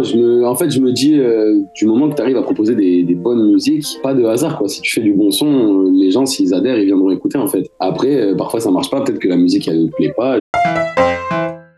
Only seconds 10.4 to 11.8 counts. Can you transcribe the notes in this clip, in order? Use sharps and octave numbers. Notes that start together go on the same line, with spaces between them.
F5
E3
E5
F2 C5
E3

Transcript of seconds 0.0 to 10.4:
Je me, en fait, je me dis, euh, du moment que tu arrives à proposer des, des, bonnes musiques, pas de hasard, quoi. Si tu fais du bon son, les gens, s'ils adhèrent, ils viendront écouter, en fait. Après, euh, parfois, ça marche pas. Peut-être que la musique, elle plaît pas.